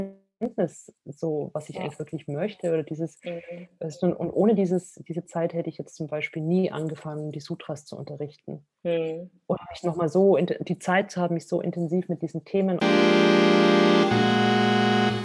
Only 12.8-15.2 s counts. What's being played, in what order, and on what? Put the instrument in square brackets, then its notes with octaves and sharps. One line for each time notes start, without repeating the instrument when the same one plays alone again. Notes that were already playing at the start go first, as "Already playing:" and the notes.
[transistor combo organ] F3 G#3 A#3 D4 G4
A#2 G#3 F#4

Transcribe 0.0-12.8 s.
Erkenntnis, so was ich Ja. eigentlich wirklich möchte oder dieses Mhm. und ohne dieses diese Zeit hätte ich jetzt zum Beispiel nie angefangen, die Sutras zu unterrichten. Mhm. Und mich noch mal so die Zeit zu haben, mich so intensiv mit diesen Themen